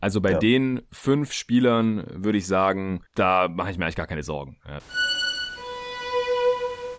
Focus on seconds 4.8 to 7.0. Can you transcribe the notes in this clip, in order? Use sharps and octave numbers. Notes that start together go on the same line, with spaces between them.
F#6
B4